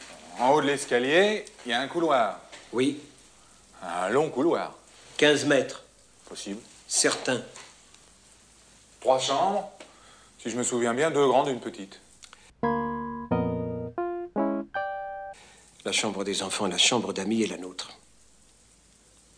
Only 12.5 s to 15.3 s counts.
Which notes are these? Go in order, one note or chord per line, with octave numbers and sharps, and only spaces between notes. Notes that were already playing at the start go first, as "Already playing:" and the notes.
D2 A#3 B5 C6 G#6
F2 A#2 B3 A#4 D#5
F4
G#3 C#4 E4
D5 G5 G6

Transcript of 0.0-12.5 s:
En haut de l'escalier, il y a un couloir. Oui, Un long couloir. 15 mètres. Possible. Certain. Trois chambres. Si je me souviens bien, deux grandes et une petite.